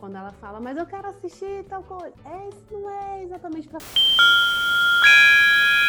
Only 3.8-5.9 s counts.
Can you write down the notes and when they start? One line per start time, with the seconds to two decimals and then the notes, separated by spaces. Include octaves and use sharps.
3.96 G7
4.19 F6
5.02 F6 G#6 D7 D#7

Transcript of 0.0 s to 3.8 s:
Quando ela fala, mas eu quero assistir tal coisa, é, isso não é exatamente para